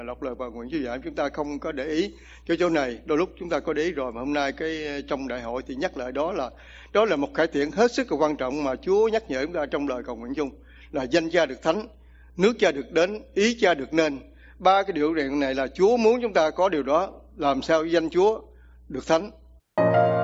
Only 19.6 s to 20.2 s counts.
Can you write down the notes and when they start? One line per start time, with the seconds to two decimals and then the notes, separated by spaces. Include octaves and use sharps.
19.78 A#2 F3 A#3 C#4 D#5
19.94 F5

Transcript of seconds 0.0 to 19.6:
đọc lời bà nguyện Chúa dạy. Chúng ta không có để ý cái chỗ này. Đôi lúc chúng ta có để ý rồi, mà hôm nay cái trong đại hội thì nhắc lại đó là đó là một cải thiện hết sức là quan trọng mà Chúa nhắc nhở chúng ta trong lời cầu nguyện chung. Là danh cha được thánh, nước cha được đến, ý cha được nên ba cái điều kiện này là Chúa muốn chúng ta có điều đó, làm sao danh Chúa được thánh?